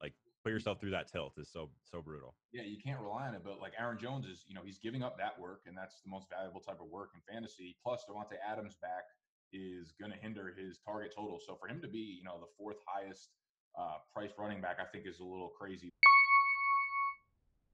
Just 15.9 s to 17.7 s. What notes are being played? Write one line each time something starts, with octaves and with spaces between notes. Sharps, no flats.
C#6 C#7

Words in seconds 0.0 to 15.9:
Like put yourself through that tilt is so so brutal. Yeah, you can't rely on it. But like Aaron Jones is, you know, he's giving up that work, and that's the most valuable type of work in fantasy. Plus, Davante Adams back is going to hinder his target total. So for him to be, you know, the fourth highest uh, price running back, I think is a little crazy.